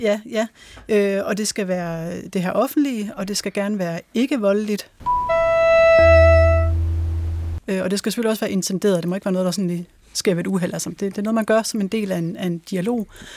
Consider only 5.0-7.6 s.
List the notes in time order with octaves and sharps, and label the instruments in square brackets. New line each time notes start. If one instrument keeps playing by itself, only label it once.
[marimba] B5
[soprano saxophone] E5
[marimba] E2